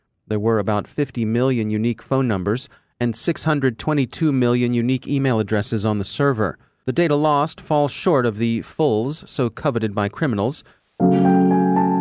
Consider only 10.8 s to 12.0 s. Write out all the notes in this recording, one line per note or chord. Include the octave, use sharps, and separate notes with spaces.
C#3 F#3 A3 F5
G5
G#5
A5